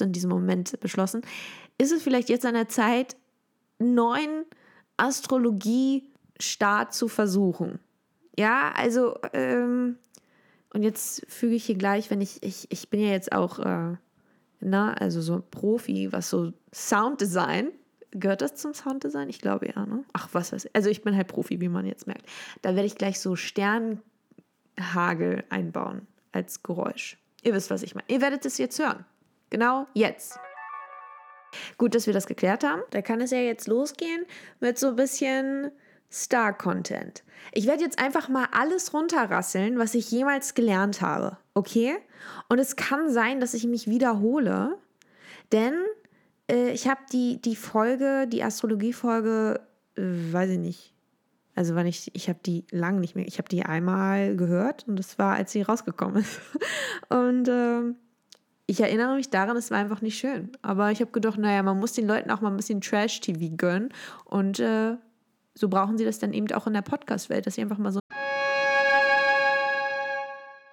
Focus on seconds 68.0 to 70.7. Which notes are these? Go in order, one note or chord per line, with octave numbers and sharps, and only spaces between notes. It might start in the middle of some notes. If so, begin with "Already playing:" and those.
C#5 G#5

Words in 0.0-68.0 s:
in diesem Moment beschlossen, ist es vielleicht jetzt an der Zeit, neuen Astrologie-Start zu versuchen. Ja, also, ähm, und jetzt füge ich hier gleich, wenn ich, ich, ich bin ja jetzt auch, äh, na, also so Profi, was so Sounddesign Gehört das zum Sounddesign? Ich glaube ja, ne? Ach, was weiß ich. Also ich bin halt Profi, wie man jetzt merkt. Da werde ich gleich so Sternhagel einbauen als Geräusch. Ihr wisst, was ich meine. Ihr werdet es jetzt hören. Genau jetzt. Gut, dass wir das geklärt haben. Da kann es ja jetzt losgehen mit so ein bisschen Star-Content. Ich werde jetzt einfach mal alles runterrasseln, was ich jemals gelernt habe. Okay? Und es kann sein, dass ich mich wiederhole, denn äh, ich habe die, die Folge, die Astrologie-Folge, äh, weiß ich nicht. Also wann ich, ich habe die lang nicht mehr, ich habe die einmal gehört und das war, als sie rausgekommen ist. Und äh, ich erinnere mich daran, es war einfach nicht schön. Aber ich habe gedacht, naja, man muss den Leuten auch mal ein bisschen Trash-TV gönnen. Und äh, so brauchen sie das dann eben auch in der Podcast-Welt, dass sie einfach mal so